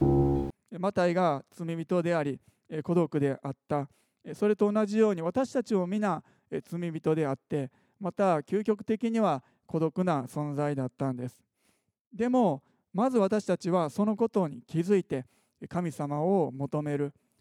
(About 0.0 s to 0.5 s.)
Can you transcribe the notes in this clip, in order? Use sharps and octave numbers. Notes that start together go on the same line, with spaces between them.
C#2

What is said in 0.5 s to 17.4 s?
マタイが罪人であり孤独であったそれと同じように私たちも皆罪人であってまた究極的には孤独な存在だったんです。でもまず私たちはそのことに気づいて神様を求める。